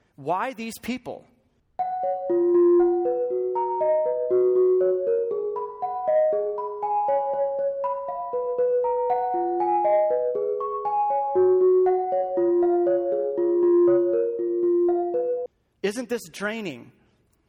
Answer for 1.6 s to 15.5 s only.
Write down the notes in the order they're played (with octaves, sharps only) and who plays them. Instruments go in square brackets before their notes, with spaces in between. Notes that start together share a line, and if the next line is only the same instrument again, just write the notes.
[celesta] F#5
C#5
F4
F4
F#5
B4
F#4
A#5
D#5
B4
F#4
F#4
C#5
A#4
G#4
B5
F#5
D#5
G#4
B5
G#5
C#5
C#5
C#5
B5
F5
B4
B4
A#5
F#5
F4
G#5
D#5
B4
G#4
C#6
G#5
C#5
F#4
F#4
F#5
C#5
F4
F5
C#5
G#4
F4
F4
C#5
A#4
F4
F4
F5
B4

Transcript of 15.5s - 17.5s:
Isn't this draining?